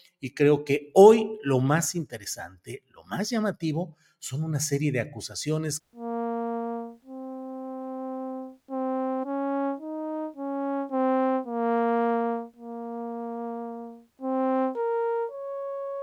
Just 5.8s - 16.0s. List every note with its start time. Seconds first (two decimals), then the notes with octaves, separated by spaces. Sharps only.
5.96 A#3
7.05 C4
8.71 C4
9.25 C#4
9.80 D#4
10.36 C#4
10.91 C4
11.47 A#3
12.56 A#3
14.21 C4
14.77 A#4
15.31 C#5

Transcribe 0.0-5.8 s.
y creo que hoy lo más interesante, lo más llamativo, son una serie de acusaciones